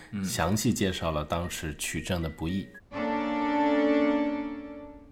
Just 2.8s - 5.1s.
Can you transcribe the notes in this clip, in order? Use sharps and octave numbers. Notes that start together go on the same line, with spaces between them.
A#3 C#4 D4 A4 D5